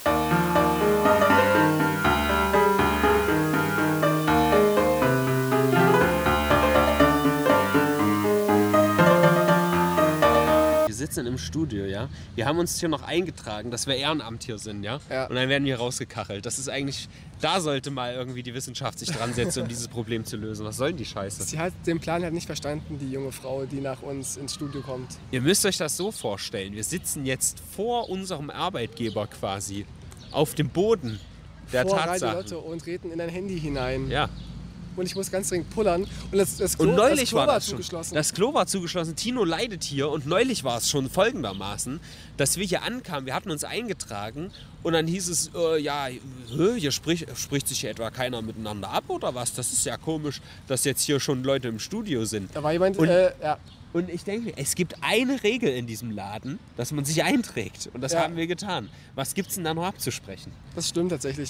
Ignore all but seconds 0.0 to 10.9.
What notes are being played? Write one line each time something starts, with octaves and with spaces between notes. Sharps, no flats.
D#2 D5
F3
D#2 D5
G#3
G2 D#5
D5
G2 B4
C5
D#3
G2
D2
G3
G3 G#4
D2
G2 G#4
D#3
G2
D#3
D#3 D5
D#2
G#3 D5
D#2 C5
C3 B4
C3
C3 G#4
F4
F3 G4
G#4
B4
D2 C5
D2
D2 D5
C5
D2 D5
D5
D3 D5
D3
C5
G2 D5
D3
G#2
G#3
G#2 G#4
G#2 D#5
F3 C5
D5
C5
F3 D5
D#5
F3 D5
F2
D#3 D#5
D#2 D5
D5
D#2 D#4
D#4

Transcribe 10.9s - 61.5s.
Wir sitzen im Studio, ja. Wir haben uns hier noch eingetragen, dass wir Ehrenamt hier sind, ja. Ja. Und dann werden wir rausgekachelt. Das ist eigentlich, da sollte mal irgendwie die Wissenschaft sich dran setzen, um dieses Problem zu lösen. Was soll denn die Scheiße? Sie hat den Plan halt nicht verstanden, die junge Frau, die nach uns ins Studio kommt. Ihr müsst euch das so vorstellen. Wir sitzen jetzt vor unserem Arbeitgeber quasi auf dem Boden der vor Radio Tatsachen. Lotte und reden in ein Handy hinein. Ja. Und ich muss ganz dringend pullern. Und das, das Klo, Und neulich das Klo war das schon. zugeschlossen. Das Klo war zugeschlossen. Tino leidet hier und neulich war es schon folgendermaßen, dass wir hier ankamen. Wir hatten uns eingetragen und dann hieß es, äh, ja, hier sprich, spricht sich hier etwa keiner miteinander ab oder was? Das ist ja komisch, dass jetzt hier schon Leute im Studio sind. da war jemand, Und- äh, ja, Und ich denke, es gibt eine Regel in diesem Laden, dass man sich einträgt. Und das Ja. haben wir getan. Was gibt's denn da noch abzusprechen? das stimmt tatsächlich.